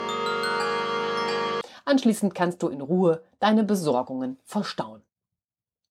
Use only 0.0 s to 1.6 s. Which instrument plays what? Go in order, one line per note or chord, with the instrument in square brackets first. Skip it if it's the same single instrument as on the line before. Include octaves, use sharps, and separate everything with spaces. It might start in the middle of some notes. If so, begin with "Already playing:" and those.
Already playing: [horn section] G#2 D#3 F#3 A#3
[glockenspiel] D#6
F6
F#6
G#5 G#6
A#6
G#5 G#6